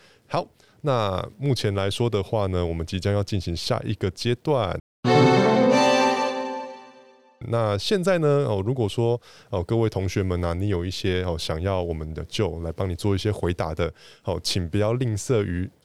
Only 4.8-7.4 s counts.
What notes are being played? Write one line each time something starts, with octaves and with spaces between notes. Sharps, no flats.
B2 F#4 A4 C5
D3
C3
G3
A3
C4
B3
C4 G4 D5 A5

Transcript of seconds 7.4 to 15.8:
那现在呢，哦，如果说哦，各位同学们呢、啊，你有一些哦想要我们的舅来帮你做一些回答的，哦，请不要吝啬于